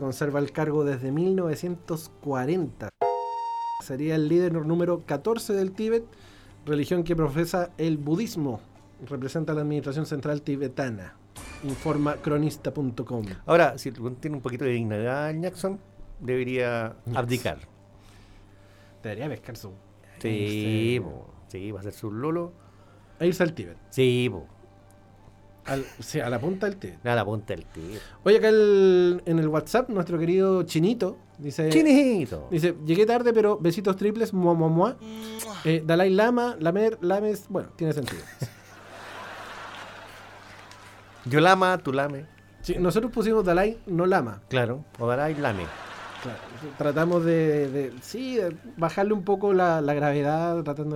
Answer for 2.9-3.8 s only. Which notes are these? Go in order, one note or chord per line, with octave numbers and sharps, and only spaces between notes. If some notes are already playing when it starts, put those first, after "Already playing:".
G#4 B4 F5 G#5 A#5